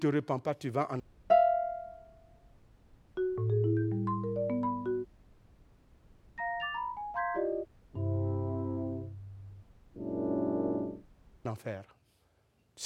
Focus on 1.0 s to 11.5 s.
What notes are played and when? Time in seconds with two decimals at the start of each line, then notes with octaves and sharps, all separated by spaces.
1.30 E5 F5
3.17 F#4
3.38 A2
3.50 G#4
3.64 E4
3.77 G6
3.92 G3
4.07 C6
4.24 A#4
4.36 D5
4.50 B3
4.63 B5
4.86 F#4
6.38 F5 A#5 A#6
6.60 D6 A6 F7
6.74 A#5 B5
6.97 G#5
7.14 F5 A#5 C6 G6 G#6 B6
7.34 E4 F4 G4 D5 D#5
7.95 G2 C3 E4
9.97 F#2 A#2 G#3 C#4 D4 E4